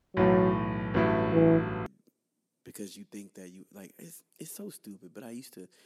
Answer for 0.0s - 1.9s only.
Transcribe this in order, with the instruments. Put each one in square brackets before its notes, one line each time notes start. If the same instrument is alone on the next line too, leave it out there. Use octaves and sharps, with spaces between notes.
[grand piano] B1 A2 E3 A3 [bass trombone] F#3
[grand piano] A1 G2 F#3 A3 E4
[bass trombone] E3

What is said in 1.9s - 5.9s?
because you think that you like it's it's so stupid. But I used to